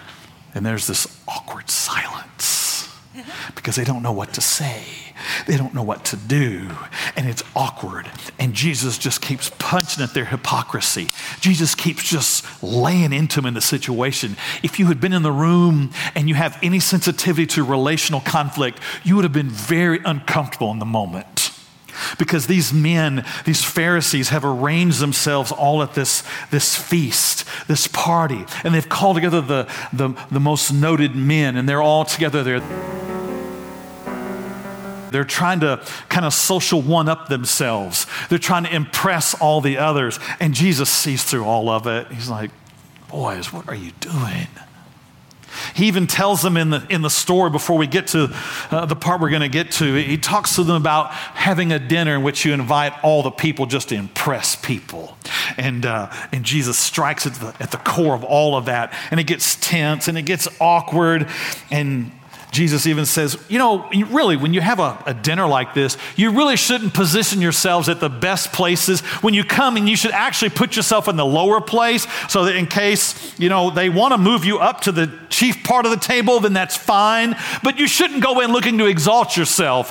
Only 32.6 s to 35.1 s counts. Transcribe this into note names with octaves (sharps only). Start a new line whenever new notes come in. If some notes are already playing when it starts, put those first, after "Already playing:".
Already playing: E2 D3
F#3
F#3
G3
F#3 A3
A3 C4
B1 B2 G3 B3
G3
G3
G3
G3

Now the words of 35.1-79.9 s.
They're trying to kind of social one up themselves, they're trying to impress all the others. And Jesus sees through all of it. He's like, Boys, what are you doing? He even tells them in the, in the story before we get to uh, the part we're going to get to, he talks to them about having a dinner in which you invite all the people just to impress people. And, uh, and Jesus strikes at the, at the core of all of that. And it gets tense and it gets awkward. And Jesus even says, you know, really, when you have a, a, dinner like this, you really shouldn't position yourselves at the best places. When you come and you should actually put yourself in the lower place so that in case, you know, they want to move you up to the chief part of the table, then that's fine. But you shouldn't go in looking to exalt yourself.